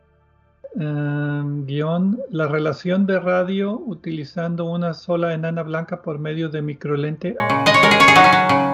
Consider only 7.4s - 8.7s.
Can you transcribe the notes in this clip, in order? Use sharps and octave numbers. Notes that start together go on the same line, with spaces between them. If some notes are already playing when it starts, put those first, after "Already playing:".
Already playing: A#2 G#3 C#5
C#3
G#3 D#5
C#5
G#3 A#4
G#4
C#3 C#5
G#4
F#3 D#4
C#4
F#3
C#3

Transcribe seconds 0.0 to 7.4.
Em, guion, la relación de radio utilizando una sola enana blanca por medio de microlente